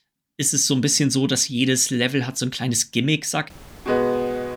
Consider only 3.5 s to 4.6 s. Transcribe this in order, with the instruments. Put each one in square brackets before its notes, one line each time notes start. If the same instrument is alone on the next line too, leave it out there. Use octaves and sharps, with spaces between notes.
[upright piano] B2 G#3 B3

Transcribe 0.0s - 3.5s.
ist es so ein bisschen so, dass jedes Level hat so ein kleines Gimmick, sag